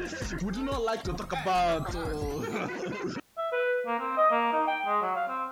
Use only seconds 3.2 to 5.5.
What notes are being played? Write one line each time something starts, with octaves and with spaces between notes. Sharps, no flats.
E5
B4
A#3
C4
D#5
A#3
D#4
G5
G#3
F#3
F5
C4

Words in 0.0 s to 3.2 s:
we do not like to talk about. Uh,